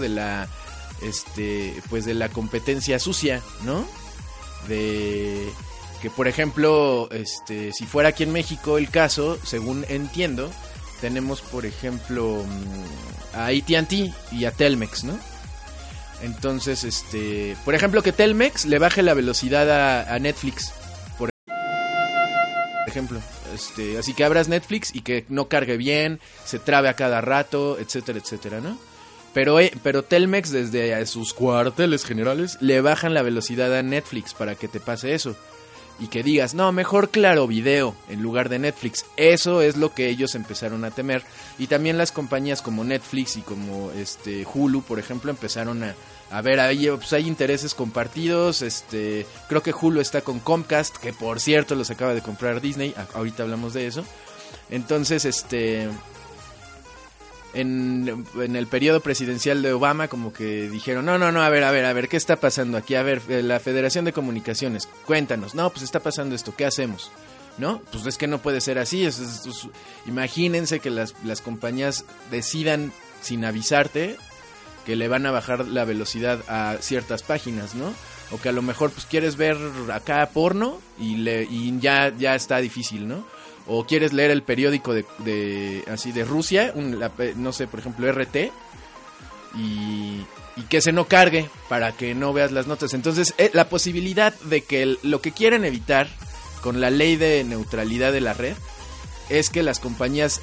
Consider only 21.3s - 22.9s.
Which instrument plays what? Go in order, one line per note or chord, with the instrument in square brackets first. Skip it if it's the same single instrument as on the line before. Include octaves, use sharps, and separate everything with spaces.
[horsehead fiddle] F5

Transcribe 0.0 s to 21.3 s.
de la, este, pues de la competencia sucia, ¿no? De que por ejemplo, este, si fuera aquí en México el caso, según entiendo, tenemos por ejemplo mm, a AT&T y a Telmex, ¿no? Entonces, este, por ejemplo, que Telmex le baje la velocidad a, Netflix, por